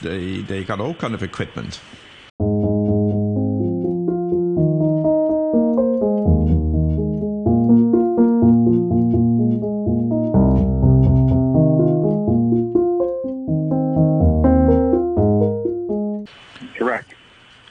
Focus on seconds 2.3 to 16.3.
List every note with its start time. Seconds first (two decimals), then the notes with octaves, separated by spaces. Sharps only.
2.40 G#2
2.63 G#2
2.88 G#2
3.11 G#2
3.36 C4
3.60 F3
3.84 F3
4.08 F4
4.32 F3
4.57 D#3
4.80 D#4
5.04 D#4
5.29 D#4
5.53 A#3
5.77 C5
6.01 G#3
6.26 D#2
6.50 D#2
6.73 D#3
6.97 G#3
7.21 G#3
7.46 A#2
7.69 A#3
7.93 F4
8.17 A#3
8.42 A#2
8.66 F3
8.90 A#2
9.13 A#2
9.38 G#3
9.62 G#3
9.86 A#2
10.11 D#4
10.34 C2
10.58 C2
10.83 C3
11.06 C3
11.31 C3
11.54 D#3
11.79 F4
12.03 G#3
12.27 A#2
12.52 F4
12.75 F4
13.00 C5
13.24 C4
13.48 D#3
13.71 C4
13.96 D#3
14.20 D#2
14.44 C4
14.68 A#4
14.93 F4
15.17 G#2
15.41 A#4
15.65 F4
15.89 G#3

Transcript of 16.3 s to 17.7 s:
Correct.